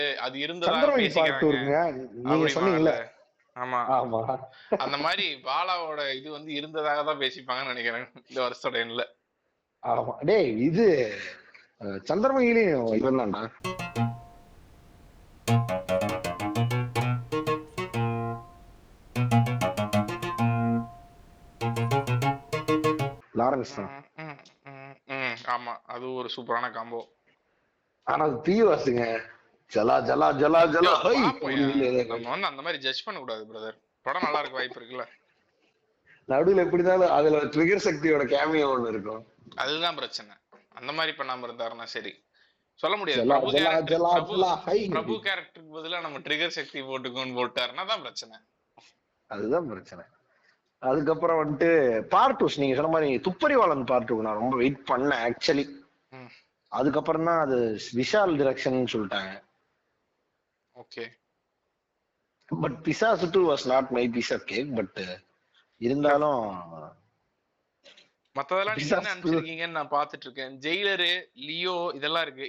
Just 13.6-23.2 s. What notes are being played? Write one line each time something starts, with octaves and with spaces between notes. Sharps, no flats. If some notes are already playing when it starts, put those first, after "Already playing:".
F#3
F3
A#2
A#2
F#2
F#2
G#2
F#2
F2
G#2
A#2
B2
A#2
B2
D#3
D#3
F#3
A#2
B2
A#2
B2
F#2
G#2
G#2
F3
F3
A#2
A#2
A#2
C#3
B2
C#3
D#3
D#3
D#3
C#3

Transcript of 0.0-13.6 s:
அது இருந்ததா பேசிக்கிறாங்க? ஆமா. ஆமா. அந்த மாதிரி பாலாவோட இது வந்து இருந்ததாக தான் பேசிப்பாங்கன்னு நினைக்கிறேன் இந்த வருஷத்தோட எண்ணில். ஆமா. டேய் இது சந்திரமுகிலையும் இவன் தான்டா.